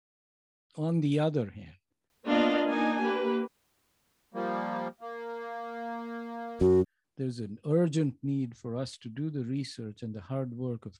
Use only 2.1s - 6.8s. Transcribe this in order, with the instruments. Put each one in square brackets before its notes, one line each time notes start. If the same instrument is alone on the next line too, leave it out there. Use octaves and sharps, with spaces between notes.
[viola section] A#3 B3 D4 F4 D#5 F5
A#3 D4 D#4 G#5
A#3 G4 B4
[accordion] F3 G3 A#3
A#3
[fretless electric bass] F#2 [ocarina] F#4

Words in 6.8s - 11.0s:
there's an urgent need for us to do the research and the hard work of